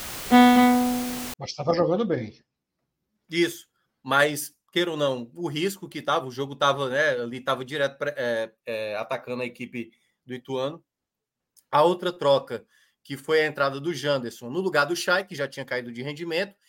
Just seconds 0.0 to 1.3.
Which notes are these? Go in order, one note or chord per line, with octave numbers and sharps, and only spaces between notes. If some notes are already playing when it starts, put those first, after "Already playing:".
B3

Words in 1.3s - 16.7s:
Mas estava jogando bem. Isso, mas queira ou não, o risco que estava, o jogo estava, né, ali estava direto é, é, atacando a equipe do Ituano. A outra troca, que foi a entrada do Janderson no lugar do Chay, que já tinha caído de rendimento,